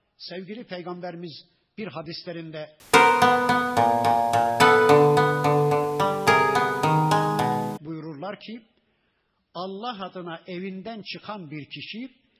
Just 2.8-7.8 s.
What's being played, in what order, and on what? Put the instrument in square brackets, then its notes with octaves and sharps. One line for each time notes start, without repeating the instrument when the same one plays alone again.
[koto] B3 A#4 C5
B3
B3
A#2
A#2
A#2
B3 A4 B4
D3
B3
D3
D3
G3
C3 G#4 A#4
B3
D#3
G#3
B2